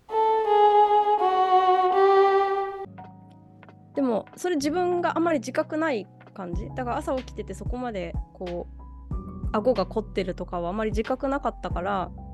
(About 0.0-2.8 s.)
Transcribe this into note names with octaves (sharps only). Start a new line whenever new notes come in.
A4
G#4
F#4
G4